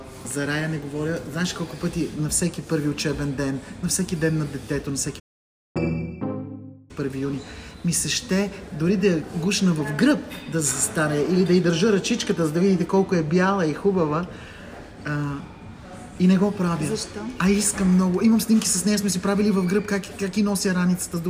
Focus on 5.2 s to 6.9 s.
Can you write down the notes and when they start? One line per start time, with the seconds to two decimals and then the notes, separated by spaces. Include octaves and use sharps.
5.76 E2 A#2 E3 F#3 D7 E7
6.21 G#2 D3 C4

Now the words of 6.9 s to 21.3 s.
първи юни, ми се ще дори да я гушна в гръб да застане или да й държа ръчичката, за да видите колко е бяла и хубава. А, и не го правя. Защо? А искам много. Имам снимки с нея, сме си правили в гръб как, как и нося раницата до